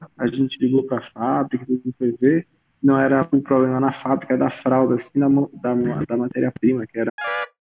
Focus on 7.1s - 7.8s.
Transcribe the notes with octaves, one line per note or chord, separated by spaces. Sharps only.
B4 D5 F5 G#5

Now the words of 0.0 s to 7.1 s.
A gente ligou para a fábrica, foi ver, não era um problema na fábrica da fralda, assim, da, da, da matéria-prima, que era